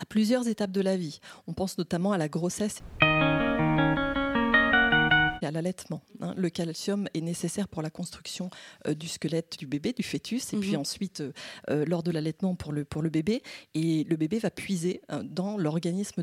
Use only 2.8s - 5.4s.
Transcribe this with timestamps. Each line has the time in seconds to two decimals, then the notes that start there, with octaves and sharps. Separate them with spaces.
3.02 D#3 D#5
3.21 C#4
3.40 A#3
3.59 D#3
3.78 C#4
3.97 C#4
4.16 C#4
4.35 A#3
4.54 C#4 D#5
4.73 A#3 F#5
4.92 D#3 F#5
5.11 D#3 F#5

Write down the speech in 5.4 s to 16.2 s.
et à l'allaitement. Hein. Le calcium est nécessaire pour la construction euh, du squelette du bébé, du fœtus, et puis mhm. ensuite euh, euh, lors de l'allaitement pour le, pour le bébé. Et le bébé va puiser dans l'organisme